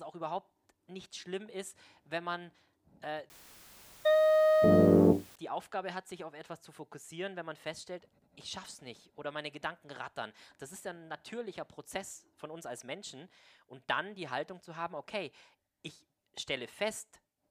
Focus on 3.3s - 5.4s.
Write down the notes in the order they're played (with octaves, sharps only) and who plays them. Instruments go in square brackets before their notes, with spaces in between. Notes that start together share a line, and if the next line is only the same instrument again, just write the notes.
[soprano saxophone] D#5
[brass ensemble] A#1 G2 [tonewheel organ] F3 A3